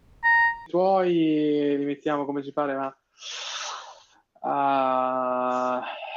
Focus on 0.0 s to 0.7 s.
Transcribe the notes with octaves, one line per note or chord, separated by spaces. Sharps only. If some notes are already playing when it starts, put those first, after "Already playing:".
A#5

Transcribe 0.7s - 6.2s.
tuoi, li mettiamo come ci pare, ma... Uh